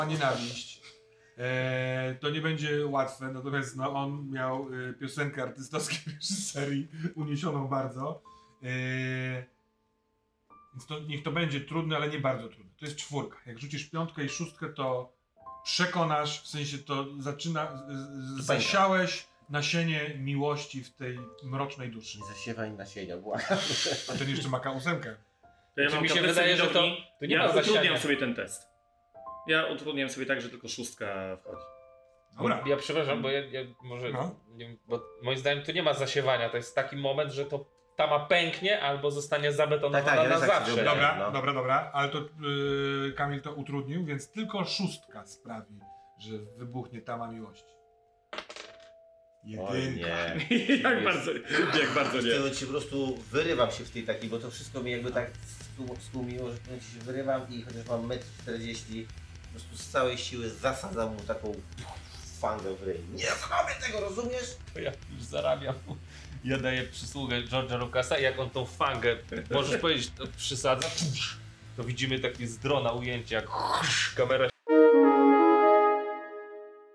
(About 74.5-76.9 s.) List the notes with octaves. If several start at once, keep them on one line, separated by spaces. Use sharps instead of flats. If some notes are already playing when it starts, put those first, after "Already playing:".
D#4 A#4
C#4
G#4
C#4
E4
D#5